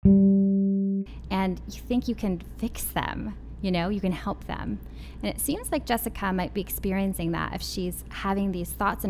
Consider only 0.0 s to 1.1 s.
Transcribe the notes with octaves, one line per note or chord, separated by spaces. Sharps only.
G3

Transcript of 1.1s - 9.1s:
and you think you can fix them. You know, you can help them. And it seems like Jessica might be experiencing that if she's having these thoughts in